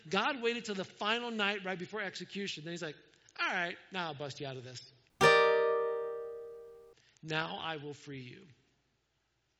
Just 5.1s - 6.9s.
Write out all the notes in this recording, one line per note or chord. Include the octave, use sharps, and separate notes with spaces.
G4 A#4 D5 D#5